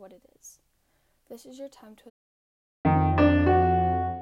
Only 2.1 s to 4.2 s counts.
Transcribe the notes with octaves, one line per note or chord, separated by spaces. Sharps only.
F2 D#3
F2 D4
F#4